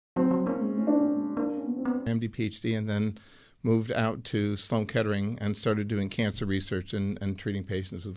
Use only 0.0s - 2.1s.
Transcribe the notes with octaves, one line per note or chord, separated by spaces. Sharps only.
F#3 C4
F#3
A#3 C#4
G#3
A3 C#4
D4
A#3 C#4
G#3
A#3 D4
C#4
B3
C4
B3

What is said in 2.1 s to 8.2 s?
MD PhD, and then moved out to Sloan Kettering and started doing cancer research and, and treating patients with